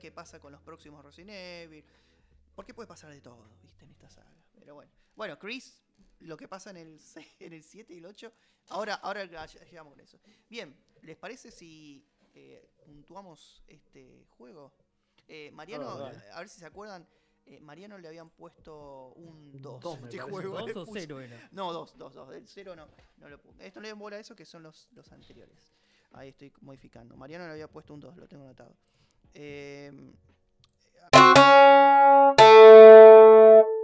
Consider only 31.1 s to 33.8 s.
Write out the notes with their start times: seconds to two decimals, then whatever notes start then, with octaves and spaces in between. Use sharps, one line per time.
31.13 C4 F4 F#4
31.36 C#4
32.38 A3